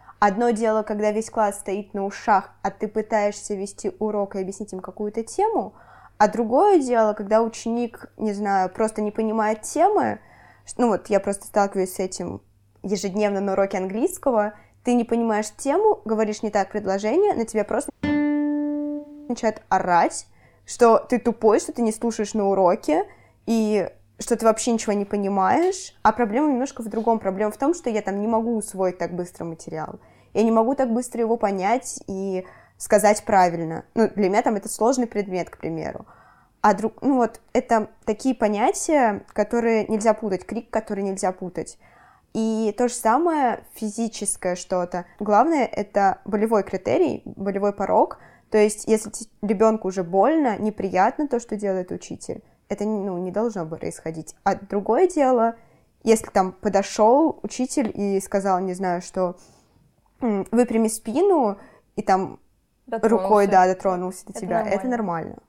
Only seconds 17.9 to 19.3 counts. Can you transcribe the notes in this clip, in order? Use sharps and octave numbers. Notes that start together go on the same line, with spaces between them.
D4